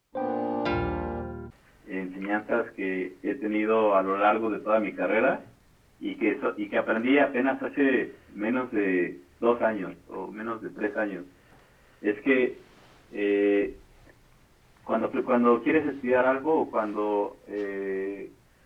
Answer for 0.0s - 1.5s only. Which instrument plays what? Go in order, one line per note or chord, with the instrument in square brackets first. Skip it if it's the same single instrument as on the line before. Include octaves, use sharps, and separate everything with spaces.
[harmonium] A#2 D4 [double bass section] B3 [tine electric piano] C5 G5
[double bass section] A#1 D#2 [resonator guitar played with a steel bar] G3 F4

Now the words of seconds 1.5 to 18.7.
enseñanzas que he tenido a lo largo de toda mi carrera y que, so- y que aprendí apenas hace menos de dos años o menos de tres años. Es que eh, cuando, cuando quieres estudiar algo o cuando eh,